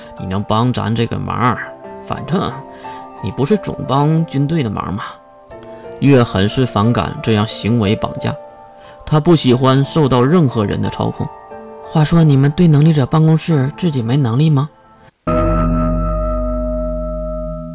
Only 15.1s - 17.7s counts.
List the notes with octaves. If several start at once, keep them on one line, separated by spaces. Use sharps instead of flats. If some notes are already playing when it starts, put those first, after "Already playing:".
G1 E3 B3 D#5 D#6 E6